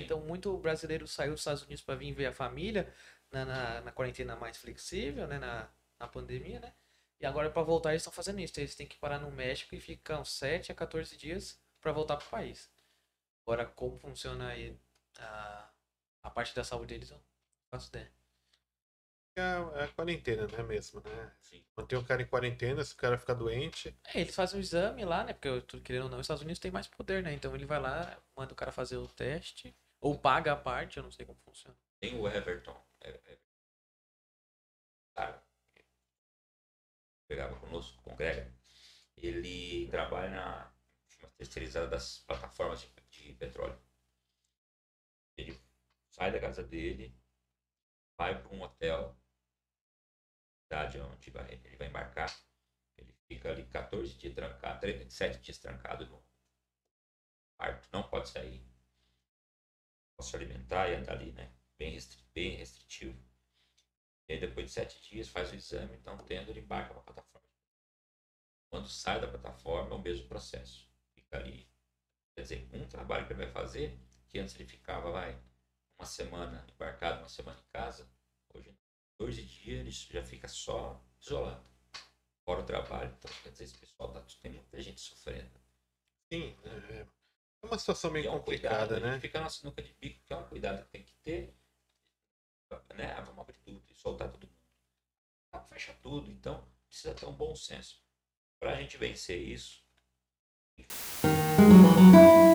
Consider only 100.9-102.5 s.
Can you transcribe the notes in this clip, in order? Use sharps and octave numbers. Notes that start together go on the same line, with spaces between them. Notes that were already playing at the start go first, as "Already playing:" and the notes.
D#3
G#3
F#3
E3
F#3
E4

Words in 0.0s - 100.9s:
Então, muito brasileiro saiu dos Estados Unidos para vir ver a família na, na, na quarentena mais flexível, né? Na, na pandemia, né? E agora, para voltar, eles estão fazendo isso. Eles têm que parar no México e ficam 7 a 14 dias para voltar pro país. Agora, como funciona aí a, a parte da saúde deles, eu não faço ideia. É a, é a quarentena, né, mesmo, né? Sim. Manter o cara em quarentena, se o cara ficar doente, É, eles fazem o exame lá, né? Porque, eu tô querendo ou não, os Estados Unidos tem mais poder, né? Então ele vai lá, manda o cara fazer o teste, ou paga a parte, eu não sei como funciona. Tem o Everton. é- é- Cara, pegava conosco, Greg. Ele trabalha na terceirizada das plataformas de, de petróleo. Ele sai da casa dele, vai para um hotel, cidade onde vai, ele vai embarcar. Ele fica ali 14 dias trancado, 7 dias trancado no quarto, não pode sair. Pode se alimentar e andar ali, né? Bem, restri bem restritivo. E aí depois de sete dias faz o exame, então tendo ele embarca para a plataforma. Quando sai da plataforma é o mesmo processo. Fica ali. Quer dizer, um trabalho que ele vai fazer, que antes ele ficava, vai, uma semana embarcado, uma semana em casa, hoje, 14 dias, ele já fica só isolado. Fora o trabalho, então quer dizer, esse pessoal tá, tem muita gente sofrendo. sim, é é uma situação meio é um complicada, cuidado, né? fica na sinuca de bico, que é um cuidado que tem que ter. Né? Ah, Vamos abrir tudo e soltar todo mundo. Ah, Fecha tudo, então precisa ter um bom senso. Para a gente vencer isso, que